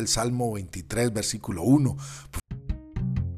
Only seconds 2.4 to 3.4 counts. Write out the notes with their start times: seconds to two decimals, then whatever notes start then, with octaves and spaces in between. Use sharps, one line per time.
2.51 C#3
2.69 D#4
2.96 C3 F#3
3.16 F2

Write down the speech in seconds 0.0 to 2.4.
el Salmo 23, versículo 1. Por